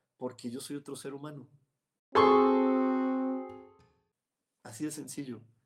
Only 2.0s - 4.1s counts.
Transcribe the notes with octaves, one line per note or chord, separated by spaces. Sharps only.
C4 F#4 G#4 A4 C6 C#6